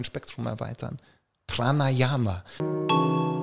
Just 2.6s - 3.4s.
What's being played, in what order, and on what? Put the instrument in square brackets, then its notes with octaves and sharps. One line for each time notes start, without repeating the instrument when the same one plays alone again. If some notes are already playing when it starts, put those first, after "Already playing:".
Already playing: [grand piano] D#3 F#3
[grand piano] C#3 E3 [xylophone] A5 C#6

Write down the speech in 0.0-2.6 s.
Spektrum erweitern. Pranayama.